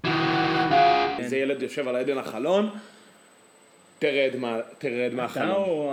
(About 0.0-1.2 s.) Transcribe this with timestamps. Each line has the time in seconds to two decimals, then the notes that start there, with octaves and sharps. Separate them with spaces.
0.05 D#3 E3 F#4
0.71 F4 G#4 F5 F#5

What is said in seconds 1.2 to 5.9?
איזה ילד יושב על עדן החלון, תרד, מה, תרד מהחלון. או